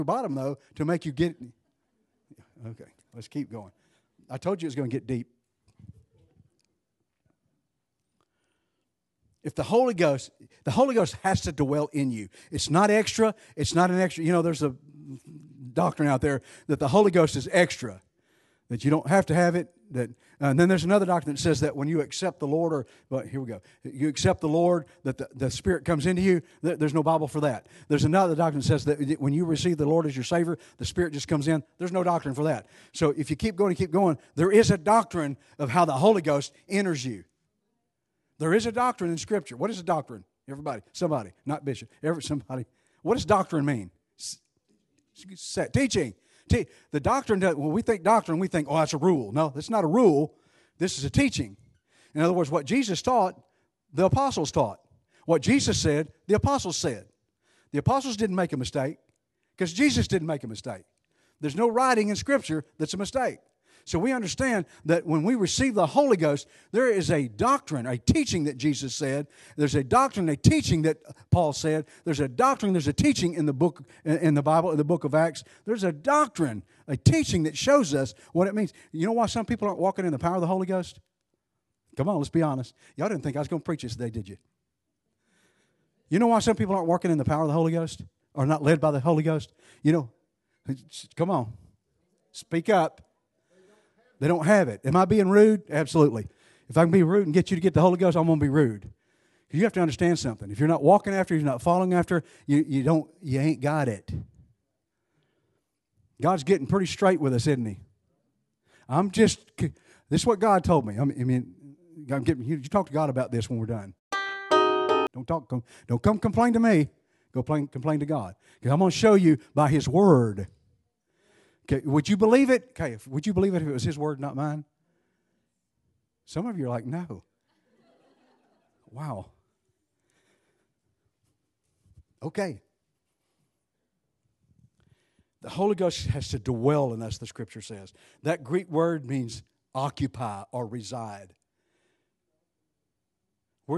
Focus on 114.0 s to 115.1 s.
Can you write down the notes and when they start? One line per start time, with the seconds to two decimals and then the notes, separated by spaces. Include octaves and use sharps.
114.12 G4
114.51 D#4 F#4 G#4
114.88 D#4 G4 A4